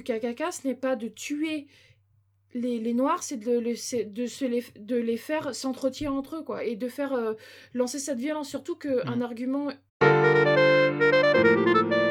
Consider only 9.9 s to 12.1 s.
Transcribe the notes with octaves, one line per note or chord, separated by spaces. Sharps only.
D3 G3 D4 F4 A4 A#4
A#4
A#4
D5
C5
A#4
C5
D5
A2 F3 A#3 C5
A#4
G4
F4
A4
D5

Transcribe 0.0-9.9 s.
KKK ce n'est pas de tuer les, noirs, c'est de, de, se les, de les faire s'entretenir entre eux, quoi, et de faire euh, lancer cette violence. Surtout qu'un mm. argument